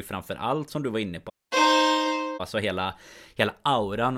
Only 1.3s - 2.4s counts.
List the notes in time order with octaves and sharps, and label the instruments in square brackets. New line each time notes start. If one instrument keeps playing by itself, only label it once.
[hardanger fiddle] D#4 C5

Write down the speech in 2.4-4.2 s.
alltså hela, hela auran